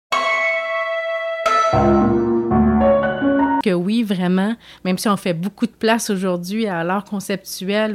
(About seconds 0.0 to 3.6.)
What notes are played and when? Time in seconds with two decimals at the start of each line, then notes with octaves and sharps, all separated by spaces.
0.12 E5 C#6
1.46 A4 E5
1.73 C#2
2.01 A#2
2.51 D2
2.81 C#5
3.03 F#6
3.21 C#4
3.39 A#5